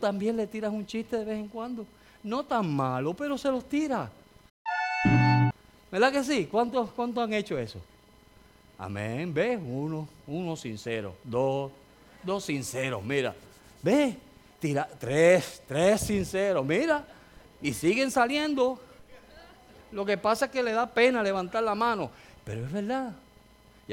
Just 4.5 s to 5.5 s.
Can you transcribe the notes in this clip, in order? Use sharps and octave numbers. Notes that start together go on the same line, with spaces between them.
F#5 A5
B2 G3 D4